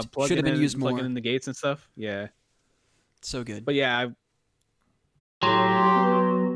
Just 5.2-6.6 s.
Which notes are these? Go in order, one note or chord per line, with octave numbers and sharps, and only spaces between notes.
A2 F#3 G4 C6
B3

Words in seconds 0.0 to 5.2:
uh, Should have been in- used more. plugging in the gates and stuff. Yeah, so good. but yeah,